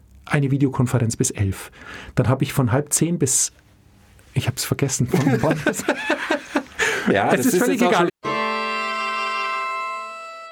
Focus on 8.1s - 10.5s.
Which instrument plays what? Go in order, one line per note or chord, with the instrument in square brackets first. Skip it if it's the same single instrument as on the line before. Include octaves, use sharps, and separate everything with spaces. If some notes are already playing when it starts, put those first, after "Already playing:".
[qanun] A3 D5 [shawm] G4 [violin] E5 [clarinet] C6